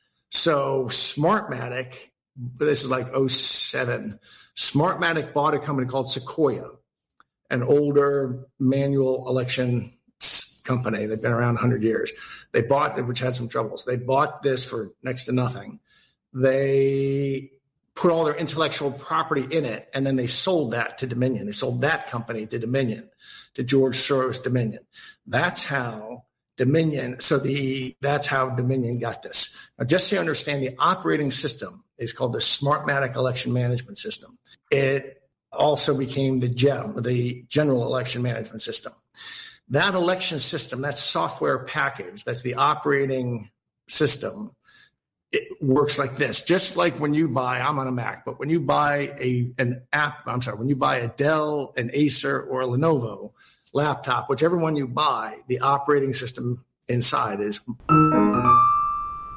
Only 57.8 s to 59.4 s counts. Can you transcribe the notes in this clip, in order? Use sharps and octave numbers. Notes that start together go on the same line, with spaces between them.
D#3 E6
G#3 B3 D#4
B2 D#6
D6